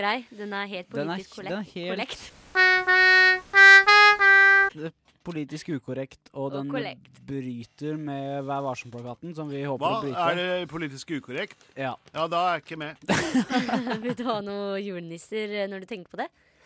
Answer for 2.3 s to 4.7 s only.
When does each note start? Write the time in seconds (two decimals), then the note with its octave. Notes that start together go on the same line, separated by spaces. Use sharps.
2.56 F#4
2.88 F#4
3.55 G4
3.87 G#4
4.20 G4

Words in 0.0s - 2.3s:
grei. Den er helt Den er, politisk den er helt korrekt.